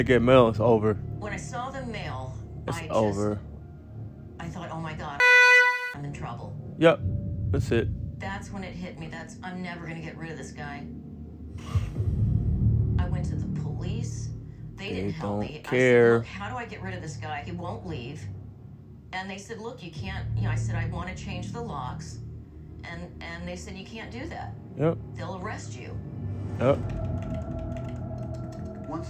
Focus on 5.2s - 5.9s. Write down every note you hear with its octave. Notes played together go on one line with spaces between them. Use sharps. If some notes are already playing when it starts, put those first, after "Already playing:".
Already playing: B4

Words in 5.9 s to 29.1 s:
I'm in trouble. Yep. That's it. That's when it hit me. That's I'm never gonna get rid of this guy. I went to the police. They, They didn't help don't me. I care. said, look, how do I get rid of this guy? He won't leave. And they said, look, you can't. You know, I said I want to change the locks, and and they said you can't do that. Yep. They'll arrest you. Yep. Once